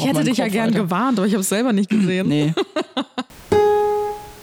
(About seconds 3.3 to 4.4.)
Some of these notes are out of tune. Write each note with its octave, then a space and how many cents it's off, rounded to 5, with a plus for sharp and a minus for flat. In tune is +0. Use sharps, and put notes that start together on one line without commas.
G#4 +5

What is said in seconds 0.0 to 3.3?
Ich hätte dich ja gern gewarnt, aber ich habe es selber nicht gesehen. Nee,